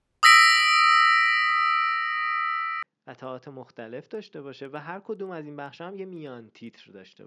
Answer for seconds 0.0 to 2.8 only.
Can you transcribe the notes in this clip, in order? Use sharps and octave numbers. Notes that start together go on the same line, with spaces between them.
D#6 E6 A#6 B6 D7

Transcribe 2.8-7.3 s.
قطعات مختلف داشته باشه و هر کدوم از این بخش هم یه میان تیتر داشته